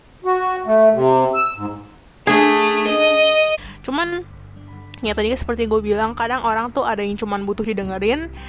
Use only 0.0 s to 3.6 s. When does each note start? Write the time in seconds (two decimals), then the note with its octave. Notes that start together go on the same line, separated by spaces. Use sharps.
0.25 F#4
0.66 A3
0.94 C3
1.34 E6
1.56 G#2
2.27 A3 D4 G#4
2.87 D#5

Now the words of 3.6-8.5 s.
Cuman ya tadi seperti gue bilang kadang orang tuh ada yang cuman butuh didengerin.